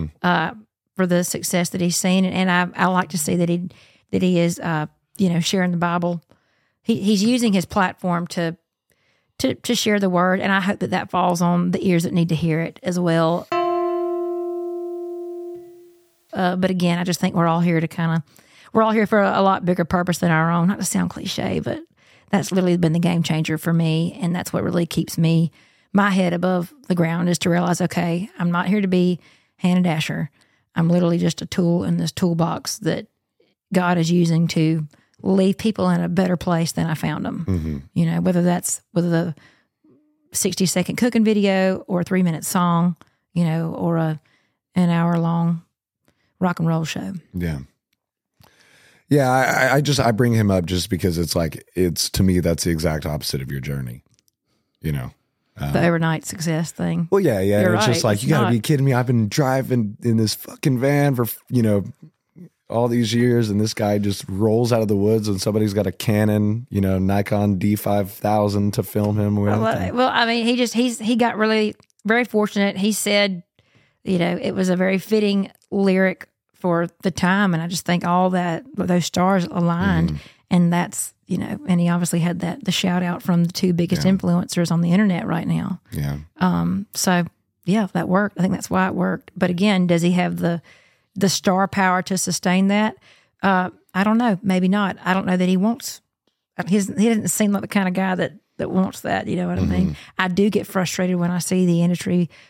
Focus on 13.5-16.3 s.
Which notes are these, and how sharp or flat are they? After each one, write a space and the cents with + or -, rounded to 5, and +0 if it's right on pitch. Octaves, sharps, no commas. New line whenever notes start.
F4 +0 E5 +0